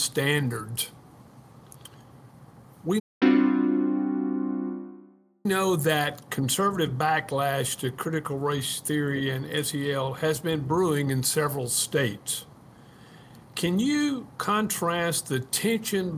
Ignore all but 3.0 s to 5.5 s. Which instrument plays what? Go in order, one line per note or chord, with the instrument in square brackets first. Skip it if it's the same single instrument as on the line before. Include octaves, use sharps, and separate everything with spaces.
[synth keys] G3 C4 D4 F4 F#4